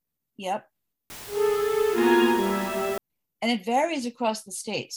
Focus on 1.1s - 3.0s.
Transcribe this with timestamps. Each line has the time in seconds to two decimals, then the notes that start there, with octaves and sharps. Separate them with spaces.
1.30 G#4 A4
1.95 A#3 B3 F4 F#4 G#5 A#5
2.37 G3 E5